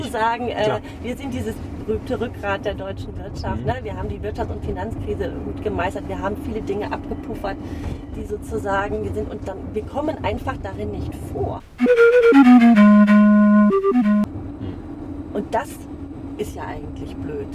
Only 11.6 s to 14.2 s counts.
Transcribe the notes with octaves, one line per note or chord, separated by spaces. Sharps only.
B3
B4
A#4
B4
A#4
C#4
B3
A#3
G#3
G#3
G4
G4
B3
G#3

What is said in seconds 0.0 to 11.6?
Sozusagen, äh, wir sind dieses berühmte Rückgrat der deutschen Wirtschaft. Mhm. Ne? Wir haben die Wirtschafts- und Finanzkrise gut gemeistert. Wir haben viele Dinge abgepuffert, die sozusagen wir sind und dann, wir kommen einfach darin nicht vor.